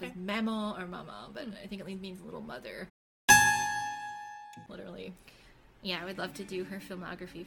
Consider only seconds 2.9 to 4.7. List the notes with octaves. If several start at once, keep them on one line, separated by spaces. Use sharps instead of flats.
G#5 A5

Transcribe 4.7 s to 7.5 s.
literally. Yeah, I would love to do her filmography